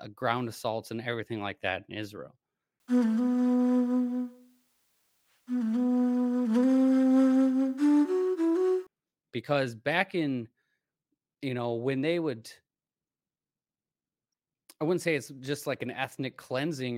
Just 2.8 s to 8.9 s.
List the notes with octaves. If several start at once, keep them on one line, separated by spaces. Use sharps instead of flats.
B3
A3
B3
B3
A3
B3
A3
B3
C4
D4
F#4
E4
F#4